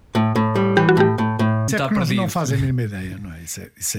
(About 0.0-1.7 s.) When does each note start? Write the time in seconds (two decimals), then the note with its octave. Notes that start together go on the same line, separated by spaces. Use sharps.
0.15 A2
0.36 A2
0.55 G3
0.77 E3 G4
0.89 F#4
0.97 A2 G4
1.18 A2
1.39 A2